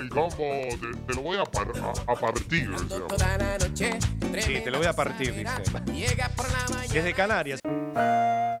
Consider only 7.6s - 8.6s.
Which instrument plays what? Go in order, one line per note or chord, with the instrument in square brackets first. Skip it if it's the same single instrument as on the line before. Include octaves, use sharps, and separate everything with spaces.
[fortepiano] D3 D#4
[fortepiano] A#2 D#5 F#6 [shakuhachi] F5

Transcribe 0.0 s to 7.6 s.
el combo. Te, te lo voy a, par- a, a partir. noche. Sí, te lo voy a partir, dice. Llega por la mañana. Que es de Canarias,